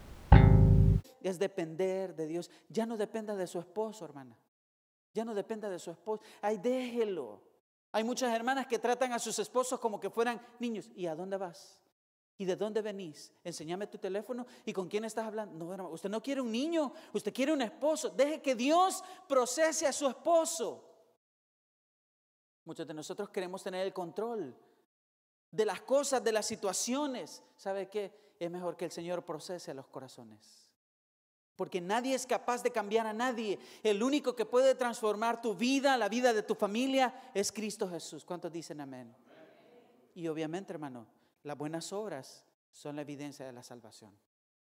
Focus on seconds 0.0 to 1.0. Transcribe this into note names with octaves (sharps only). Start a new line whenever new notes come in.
G#1 F#2 C3